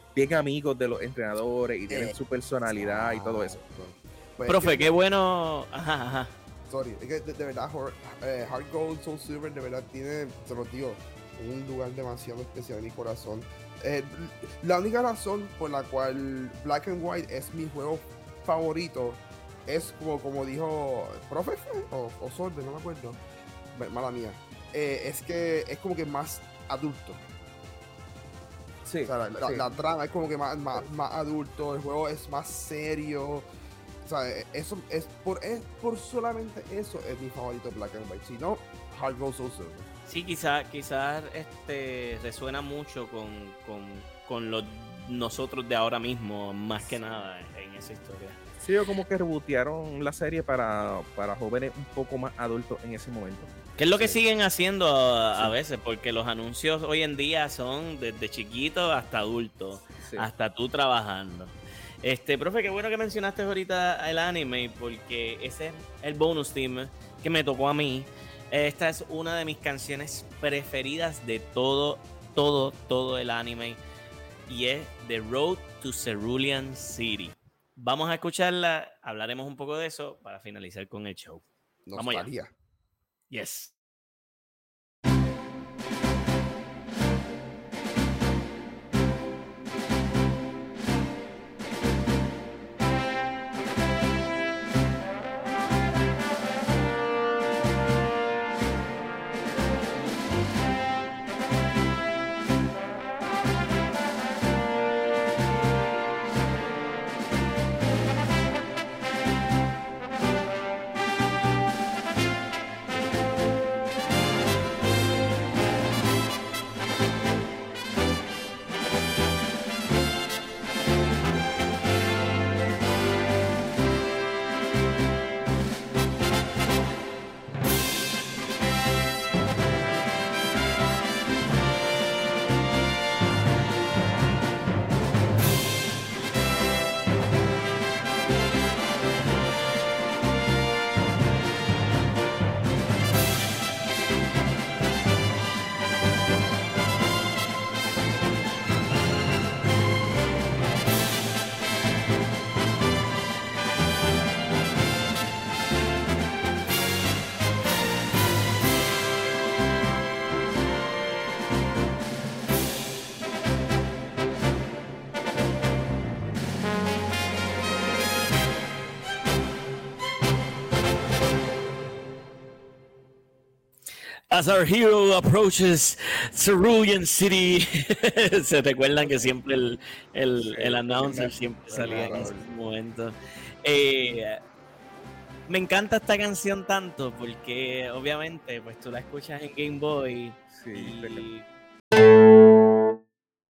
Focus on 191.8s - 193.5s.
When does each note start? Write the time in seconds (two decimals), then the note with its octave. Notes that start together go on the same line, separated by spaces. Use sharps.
191.92 A2 A3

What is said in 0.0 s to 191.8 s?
bien amigos de los entrenadores y tienen Eh, su personalidad y todo eso. Pues, Profe, que- qué bueno. Ajá, ajá. Sorry, es que de, de verdad Heart, eh, Heart Gold, Soul Silver, de verdad tiene, se los digo, un lugar demasiado especial en mi corazón. Eh, la única razón por la cual Black and White es mi juego favorito es como, como dijo Profe o, o Sorbe, no me acuerdo, Ma- mala mía, eh, es que es como que más adulto. Sí, O sea, la, la- sí. la trama es como que más, más, más adulto, el juego es más serio. O sea, eso es por, es por solamente eso es mi favorito Black and White. Si no, Hard Gold Soul Silver. Sí, quizás quizás este resuena mucho con, con, con los nosotros de ahora mismo, más que nada en esa historia. Sí, o como que rebotearon la serie para, para jóvenes un poco más adultos en ese momento. ¿Qué es lo que siguen haciendo a, a Sí. veces? Porque los anuncios hoy en día son desde chiquito hasta adulto, Sí. hasta tú trabajando. Este, profe, qué bueno que mencionaste ahorita el anime, porque ese es el bonus team que me tocó a mí. Esta es una de mis canciones preferidas de todo, todo, todo el anime. Y es The Road to Cerulean City. Vamos a escucharla, hablaremos un poco de eso para finalizar con el show. Vamos allá. Nostalgia. Yes. As our hero approaches Cerulean City, se recuerdan que siempre el, el, Sí, el announcer siempre salía en ese momento. Eh, me encanta esta canción tanto porque obviamente pues tú la escuchas en Game Boy Sí, y